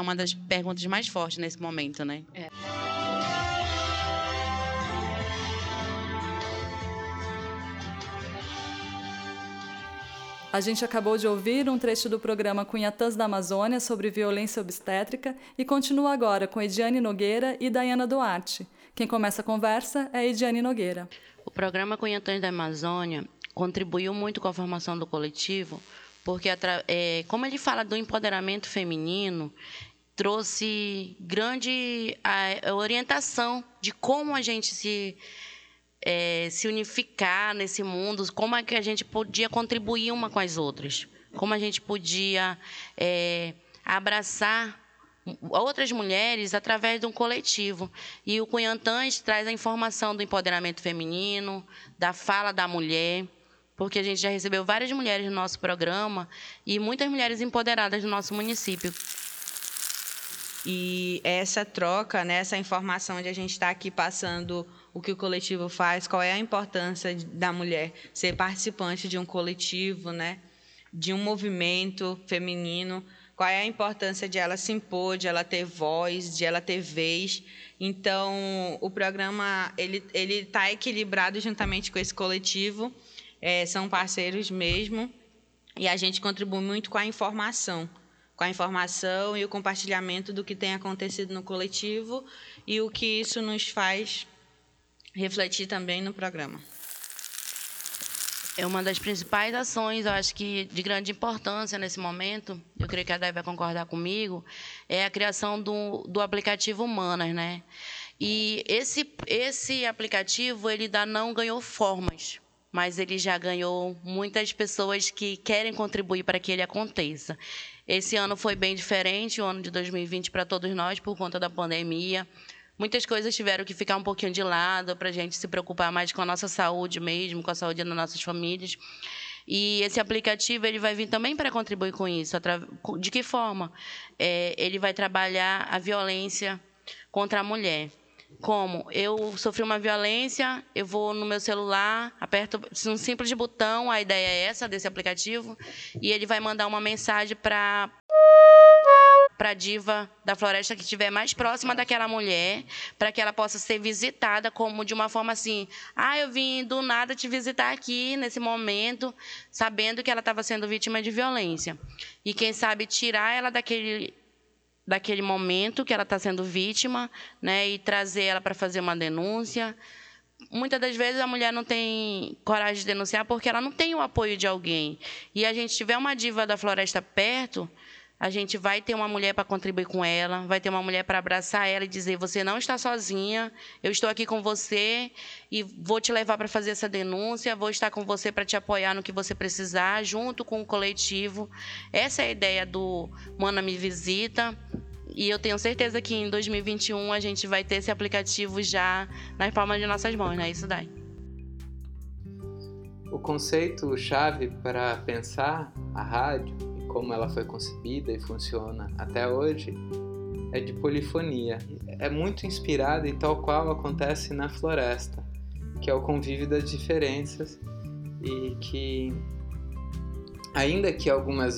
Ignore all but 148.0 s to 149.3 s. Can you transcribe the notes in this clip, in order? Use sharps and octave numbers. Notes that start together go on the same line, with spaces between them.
D#5
C#5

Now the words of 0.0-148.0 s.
uma das perguntas mais fortes nesse momento, né? É. A gente acabou de ouvir um trecho do programa Cunhatãs da Amazônia sobre violência obstétrica e continua agora com Ediane Nogueira e Dayana Duarte. Quem começa a conversa é Ediane Nogueira. O programa Cunhatãs da Amazônia contribuiu muito com a formação do coletivo, porque é, como ele fala do empoderamento feminino, trouxe grande orientação de como a gente se é, se unificar nesse mundo, como é que a gente podia contribuir uma com as outras, como a gente podia é, abraçar outras mulheres através de um coletivo. E o Cunhantãs traz a informação do empoderamento feminino, da fala da mulher, porque a gente já recebeu várias mulheres no nosso programa e muitas mulheres empoderadas no nosso município. E essa troca, né, essa informação de a gente estar tá aqui passando o que o coletivo faz, qual é a importância da mulher ser participante de um coletivo, né, de um movimento feminino, qual é a importância de ela se impor, de ela ter voz, de ela ter vez. Então, o programa ele ele está equilibrado juntamente com esse coletivo, é, são parceiros mesmo, e a gente contribui muito com a informação com a informação e o compartilhamento do que tem acontecido no coletivo e o que isso nos faz refletir também no programa. É uma das principais ações, eu acho que de grande importância nesse momento, eu creio que a Dai vai concordar comigo, é a criação do, do aplicativo Humanas, né? E esse, esse aplicativo, ele ainda não ganhou formas, mas ele já ganhou muitas pessoas que querem contribuir para que ele aconteça. Esse ano foi bem diferente, o ano de 2020 para todos nós, por conta da pandemia. Muitas coisas tiveram que ficar um pouquinho de lado para a gente se preocupar mais com a nossa saúde mesmo, com a saúde das nossas famílias. E esse aplicativo ele vai vir também para contribuir com isso. De que forma? É, ele vai trabalhar a violência contra a mulher. Como? Eu sofri uma violência, eu vou no meu celular, aperto um simples botão, a ideia é essa desse aplicativo, e ele vai mandar uma mensagem para